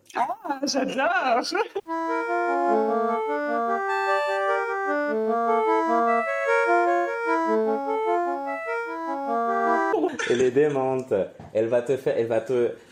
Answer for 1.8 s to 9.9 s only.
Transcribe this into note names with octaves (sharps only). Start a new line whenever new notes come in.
E4
A#4
F4
C#4
A3
A#3
A4
D4
A#3
G4
A5
D5
G4
A#4
G4
D4
A3
A#3
A4
E4
A#3
E5
C#5
A#4
F4
C#5
A#4
E4
A3
C#4
A4
F4
C#4
E5
A#4
E4
C#4
A#3
G4
E4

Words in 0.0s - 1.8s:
Ah, j'adore